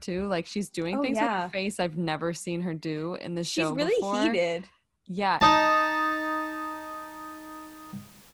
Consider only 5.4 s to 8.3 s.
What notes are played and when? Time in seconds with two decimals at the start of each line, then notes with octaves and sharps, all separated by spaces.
5.41 D#4 A5